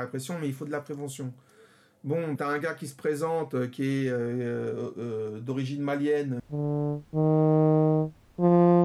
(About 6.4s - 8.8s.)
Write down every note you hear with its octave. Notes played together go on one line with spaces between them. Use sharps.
D3
D#3
F3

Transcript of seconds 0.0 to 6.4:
répression, mais il faut de la prévention. Bon, t'as un gars qui se présente, euh, qui est d'origine malienne,